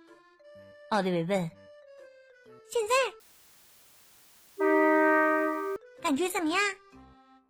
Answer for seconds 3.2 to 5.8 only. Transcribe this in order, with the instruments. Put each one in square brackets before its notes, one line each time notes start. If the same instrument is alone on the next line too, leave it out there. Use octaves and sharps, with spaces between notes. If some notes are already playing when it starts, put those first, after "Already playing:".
[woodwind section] D#4 G4